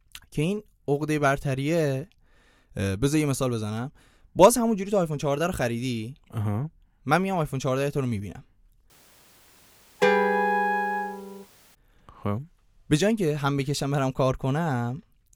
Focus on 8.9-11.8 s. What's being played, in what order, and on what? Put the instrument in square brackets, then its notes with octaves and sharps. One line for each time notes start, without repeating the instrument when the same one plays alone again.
[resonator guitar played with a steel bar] G3 G#4 B4 [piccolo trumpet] G#5